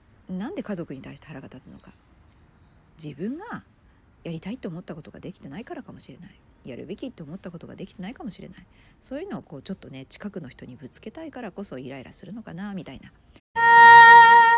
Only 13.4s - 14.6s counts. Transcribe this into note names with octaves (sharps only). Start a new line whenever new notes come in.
A#4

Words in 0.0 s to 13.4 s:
なんで家族に対して腹が立つのか。自分がやりたいと思ったことができてないからかもしれない。やるべきって思ったことができてないかもしれない。そういうのをこうちょっとね近くの人にぶつけたいからこそイライラするのかなみたいな。